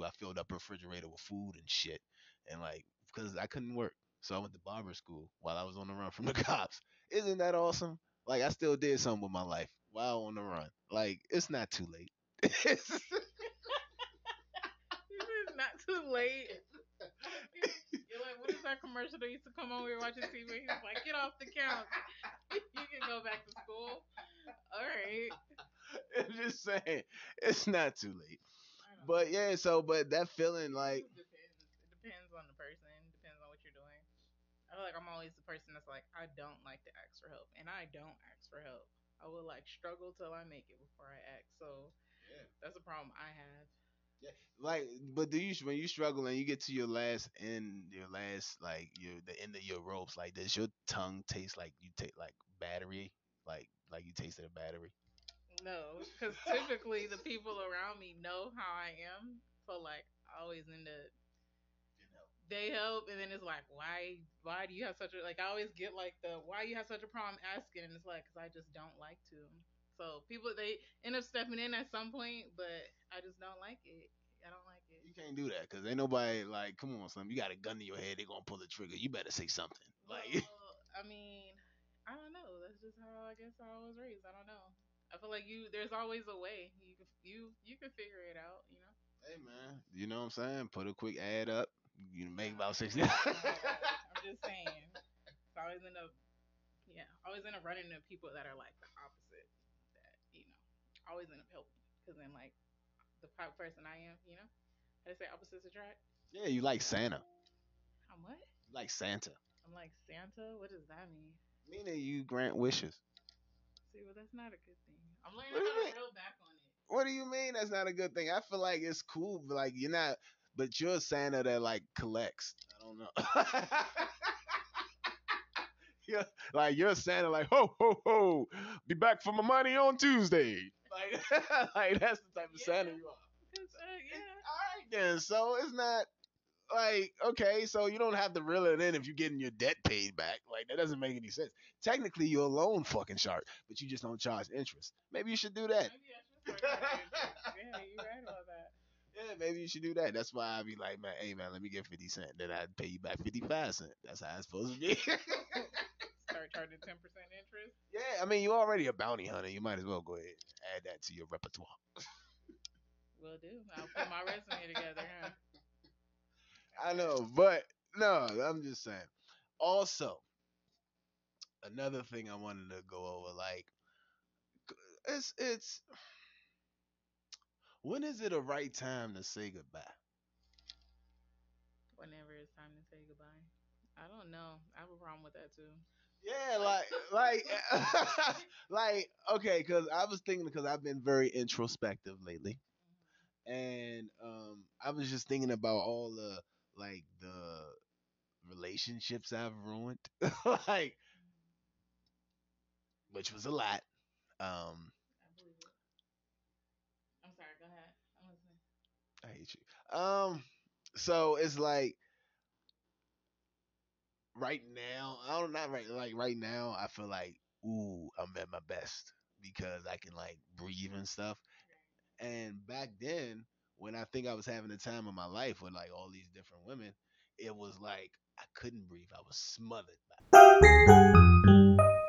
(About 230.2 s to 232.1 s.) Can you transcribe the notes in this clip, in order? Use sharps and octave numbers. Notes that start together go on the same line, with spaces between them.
F#4 G4 E5 F5 G5 D#6
D2 G#4 A#6 C7
G2 G4 G#4 F#5 G#5
F2 D#6
G2 G3
D#5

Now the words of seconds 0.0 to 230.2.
I filled up refrigerator with food and shit, and like because I couldn't work, so I went to barber school while I was on the run from the cops. Isn't that awesome? Like I still did something with my life while on the run. Like it's not too late. It's- not too late. You're like, what is that commercial that used to come on we were watching TV? He's like, get off the couch. you can go back to school. All right. I'm just saying, it's not too late. But yeah, so but that feeling like It depends. It depends on the person. Depends on what you're doing. I feel like I'm always the person that's like, I don't like to ask for help, and I don't ask for help. I will like struggle till I make it before I ask. So Yeah. that's a problem I have. Like but do you when you struggle and you get to your last end your last like your the end of your ropes like does your tongue taste like you take like battery like like you tasted a battery No, because typically the people around me know how I am. So like, I always end up they help, and then it's like, why, why do you have such a like? I always get like the why you have such a problem asking, and it's like, cause I just don't like to. So people they end up stepping in at some point, but I just don't like it. I don't like it. you can't do that because ain't nobody like come on son you got a gun to your head they gonna pull the trigger you better say something like Well, I mean, I don't know. That's just how I guess I was raised. I don't know. I feel like you. There's always a way. You can you you can figure it out. You know. hey man you know what i'm saying put a quick ad up you make about 60 I'm just saying. It's always end up, yeah, always end up running into people that are like the opposite. That you know, always end up helping because then like the type person I am, you know, how they say opposites attract. yeah you like santa I'm what? you like santa I'm like Santa. What does that mean? meaning you grant wishes See, well, that's not a good thing. I'm learning What do you how to mean? back on it. What do you mean that's not a good thing? I feel like it's cool, but like you're not. But you're a Santa that like collects. I don't know. yeah, like you're a Santa like ho ho ho, be back for my money on Tuesday. Like, like that's the type of Santa Yeah. you are. uh, yeah. All right then. So it's not like okay. So you don't have to reel it in if you're getting your debt paid back. Like that doesn't make any sense. Technically, you're a loan fucking shark, but you just don't charge interest. Maybe you should do that. Maybe I should start charging interest. Yeah, you're right about that. Yeah, maybe you should do that. That's why I'd be like, man, hey man, let me get fifty cent. Then I'd pay you back fifty five cent. That's how it's supposed to be. Start charging ten percent interest. yeah, I mean you're already a bounty hunter. You might as well go ahead and add that to your repertoire. Will do. I'll put my resume together. Huh? I know, but no, I'm just saying. Also, another thing I wanted to go over, like, it's it's when is it a right time to say goodbye? Whenever it's time to say goodbye. I don't know. I have a problem with that too. Yeah, like, like, like, okay, because I was thinking because I've been very introspective lately, and um, I was just thinking about all the like the relationships I've ruined, like, which was a lot. Um, I'm sorry. Go ahead. I'm listening. I hate you. Um, so it's like right now, I don't not right like right now. I feel like ooh, I'm at my best because I can like breathe and stuff. And back then, when I think I was having the time of my life with like all these different women, it was like I couldn't breathe. I was smothered by